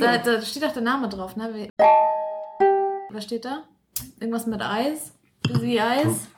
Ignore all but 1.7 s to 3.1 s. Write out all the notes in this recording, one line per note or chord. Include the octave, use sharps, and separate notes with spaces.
D#5 G#5 A5
G4